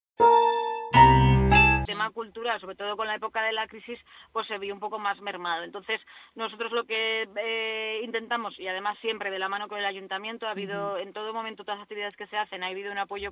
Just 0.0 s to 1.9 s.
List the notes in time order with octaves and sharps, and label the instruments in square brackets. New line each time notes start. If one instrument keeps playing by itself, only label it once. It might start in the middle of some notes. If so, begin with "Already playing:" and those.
[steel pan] A#4 [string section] A5
[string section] C2 G3 [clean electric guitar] C3 B3 [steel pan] A#5 B5
[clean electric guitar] E4 G#4 A5 [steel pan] G#5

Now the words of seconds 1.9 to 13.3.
tema cultural, sobre todo con la época de la crisis, pues se vio un poco más mermado. Entonces nosotros lo que intentamos y además siempre de la mano con el ayuntamiento ha habido en todo momento todas las actividades que se hacen, ha habido un apoyo